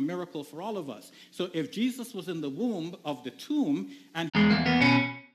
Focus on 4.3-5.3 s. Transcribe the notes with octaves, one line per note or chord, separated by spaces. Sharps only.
E2 G#3
E2 A#3
E2 B3
B2 C#4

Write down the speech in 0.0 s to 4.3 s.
a miracle for all of us. So if Jesus was in the womb of the tomb and